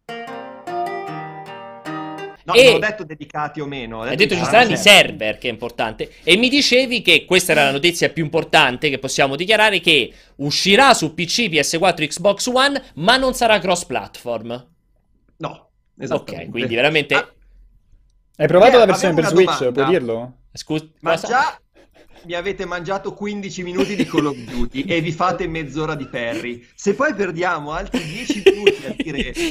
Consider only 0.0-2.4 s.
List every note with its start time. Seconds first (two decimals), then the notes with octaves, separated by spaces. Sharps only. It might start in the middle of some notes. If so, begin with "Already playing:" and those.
0.09 A#3
0.27 A#2 C4
0.33 G3
0.67 A#2 F3 F4
0.86 G4
1.06 G2 D#3 G3
1.46 A#2 G3
1.85 G2 D#3 G3 D#4
2.18 G4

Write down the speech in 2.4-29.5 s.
No, e non ho detto dedicati o meno. ho hai detto che ci saranno i server. che è importante. E mi dicevi che questa era la notizia più importante che possiamo dichiarare, che uscirà su PC, PS4, Xbox One, ma non sarà cross-platform. No, Ok, esattamente. quindi veramente... Ah, Hai provato Eh, la versione per Switch, domanda. puoi dirlo? Scusa, Ma cosa? già mi avete mangiato 15 minuti di Call of Duty e vi fate mezz'ora di Perry. Se poi perdiamo altri 10 minuti a dire